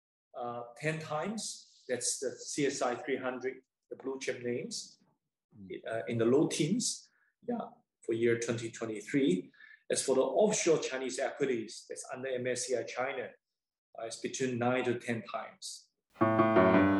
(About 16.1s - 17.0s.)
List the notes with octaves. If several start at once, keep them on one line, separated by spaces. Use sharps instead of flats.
A2
A2
F#2
G2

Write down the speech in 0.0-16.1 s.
uh, 10 times. That's the CSI 300, the blue chip names uh, in the low teens, yeah, for year 2023. As for the offshore Chinese equities that's under MSCI China, uh, it's between nine to 10 times.